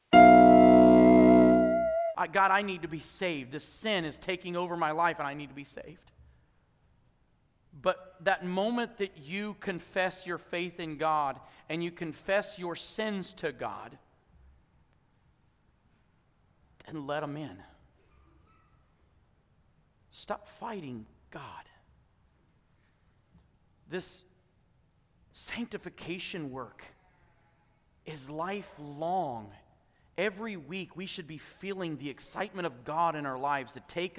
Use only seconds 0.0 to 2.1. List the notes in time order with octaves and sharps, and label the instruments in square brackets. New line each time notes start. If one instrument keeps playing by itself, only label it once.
[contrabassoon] B1 [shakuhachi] E5 [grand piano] F5